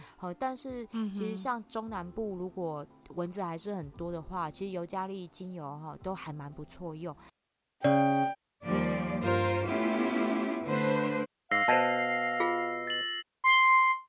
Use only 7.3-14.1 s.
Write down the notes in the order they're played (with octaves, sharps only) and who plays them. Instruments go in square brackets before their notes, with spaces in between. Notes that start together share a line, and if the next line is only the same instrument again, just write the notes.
[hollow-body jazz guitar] C#3 [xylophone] D5 [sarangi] G5
[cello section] D#2 F3 G3 A#3 D5
G2 F4 A#4 C5
A3 B3 C#4 E4 F4 G4
D3 A3 D4 B4 C5
[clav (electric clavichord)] G#2 [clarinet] F5 [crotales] E6 A#6 C7
[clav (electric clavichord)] B2 [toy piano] C5 A5
[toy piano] F4 G#4
[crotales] A6 F#7
[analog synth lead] C6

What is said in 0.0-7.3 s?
好、嗯，但是其实像中南部，如果蚊子还是很多的话，其实尤加利精油哈都还蛮不错用，